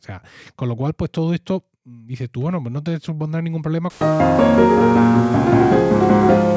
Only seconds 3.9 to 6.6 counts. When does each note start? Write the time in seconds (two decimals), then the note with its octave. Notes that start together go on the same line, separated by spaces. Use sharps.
4.01 D#3 D#5
4.20 F2 F5
4.39 A#3 C#5
4.58 F#3 A#4
4.69 G#4
4.77 A#2 A#4
4.96 A#2
5.15 B2
5.34 C#2
5.47 F4
5.53 C#2
5.59 F#4
5.71 F3 G#4
5.91 G#2
6.00 F#4
6.10 G#2
6.23 F#4
6.29 F3 F4